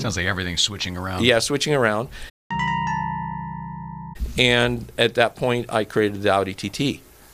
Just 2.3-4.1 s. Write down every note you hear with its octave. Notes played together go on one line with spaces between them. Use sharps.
C#2 C#3 E3 G3 A#5
B5
A#5
A5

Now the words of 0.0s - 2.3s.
Sounds like everything's switching around. yeah, switching around,